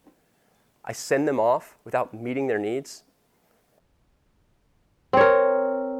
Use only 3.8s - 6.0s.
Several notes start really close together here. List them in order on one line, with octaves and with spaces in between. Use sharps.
C4 C#5 A#4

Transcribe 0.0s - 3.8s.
I send them off without meeting their needs,